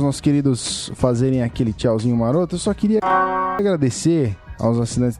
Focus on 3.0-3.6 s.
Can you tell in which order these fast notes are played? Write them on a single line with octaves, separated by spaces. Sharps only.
F#3 C4 F#4